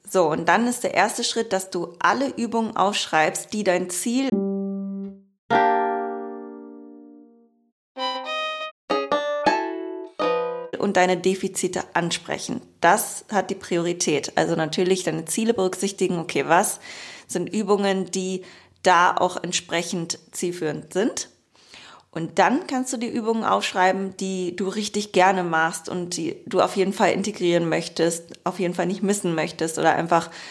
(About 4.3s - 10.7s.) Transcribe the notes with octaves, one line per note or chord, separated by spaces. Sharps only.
G3
A#3 D4 G4
C4 B5
D#5
C#4 G#4
D4
E4 F#4 A4 G#5 A5
F3 B4 D#5